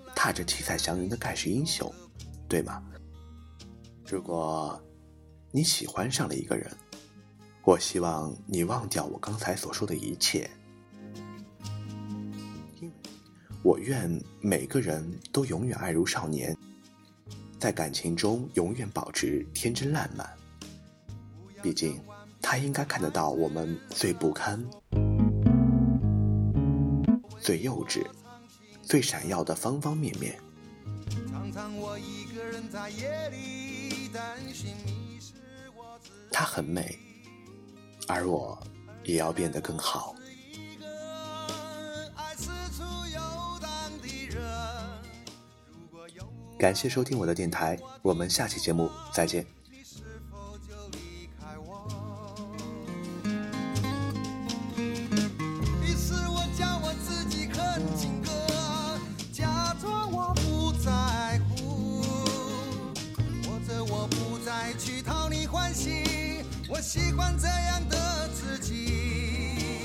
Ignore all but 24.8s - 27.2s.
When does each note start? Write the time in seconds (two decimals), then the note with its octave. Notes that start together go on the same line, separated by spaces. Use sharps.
24.92 G#1 G#2
25.19 G#3 A#3
25.46 C2 C3 A3 B3
26.00 G#1 G#2
26.55 D2 C#3
27.08 A3 B3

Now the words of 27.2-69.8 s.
最幼稚、最闪耀的方方面面。她很美，而我也要变得更好。感谢收听我的电台，我们下期节目再见。我喜欢这样的自己，